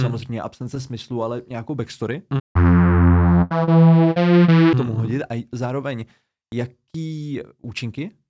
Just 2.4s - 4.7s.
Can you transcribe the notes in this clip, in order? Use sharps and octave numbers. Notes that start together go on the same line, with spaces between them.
F2
E3
E3
F3
E3